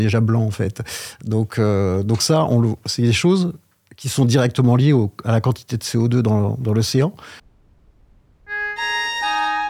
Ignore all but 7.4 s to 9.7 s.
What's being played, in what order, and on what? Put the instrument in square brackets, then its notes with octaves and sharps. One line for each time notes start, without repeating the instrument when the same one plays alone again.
[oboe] G#4
[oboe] G#4 [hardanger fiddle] A#5
[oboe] D#4 [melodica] G#5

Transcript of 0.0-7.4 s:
déjà blancs en fait. Donc, donc ça, c'est des choses qui sont directement liées à la quantité de CO2 dans, dans l'océan